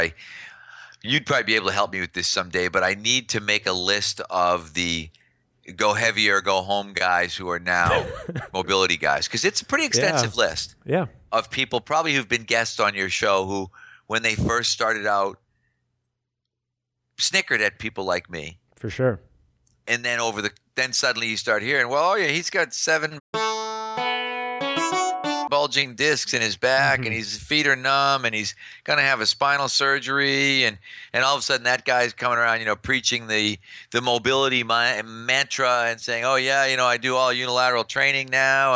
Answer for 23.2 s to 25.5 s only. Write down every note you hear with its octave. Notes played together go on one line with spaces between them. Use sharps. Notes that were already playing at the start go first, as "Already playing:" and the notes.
A3
B3
C#4
E4
F#4
D4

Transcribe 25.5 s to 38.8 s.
bulging discs in his back, mm-hmm. and his feet are numb, and he's going to have a spinal surgery, and and all of a sudden that guy's coming around, you know, preaching the the mobility mantra and saying, oh yeah, you know, I do all unilateral training now,